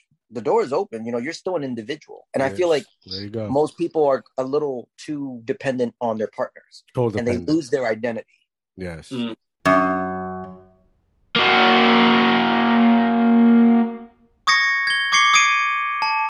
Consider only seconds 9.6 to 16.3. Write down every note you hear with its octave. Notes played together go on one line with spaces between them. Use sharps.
F#2
A#3 F#4
C#6 D#6 G#6 A#6 C#7
G#6 G7
C#6 D6 G#6 C7 C#7 G7
D#6 G#6 C7 D7 D#7
A5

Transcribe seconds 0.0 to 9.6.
the door is open. You know, you're still an individual, and yes. I feel like most people are a little too dependent on their partners, and they lose their identity. Yes, mm.